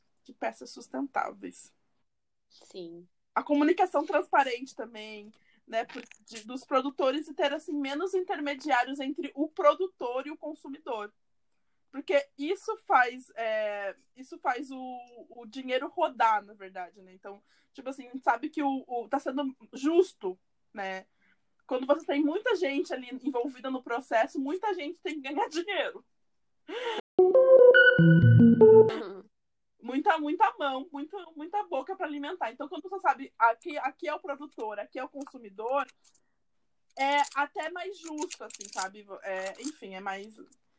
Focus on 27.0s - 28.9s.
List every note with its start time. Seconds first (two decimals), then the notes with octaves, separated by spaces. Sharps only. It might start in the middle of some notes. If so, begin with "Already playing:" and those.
27.19 F#4
27.34 C5
27.59 B4
27.74 F#6
27.99 E3
28.22 A#2
28.40 A#3
28.61 A4